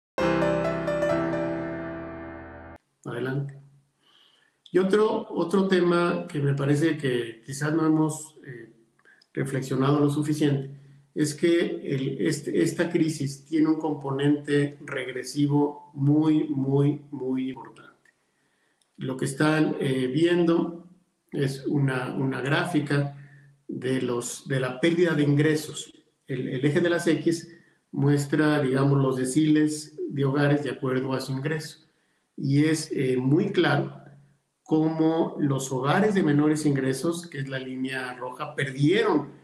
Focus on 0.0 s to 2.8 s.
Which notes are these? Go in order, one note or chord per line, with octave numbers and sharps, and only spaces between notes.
C2 C3 E3 C5
D5
E5
D5
D5
E1 E2 C3 E3 E5
D5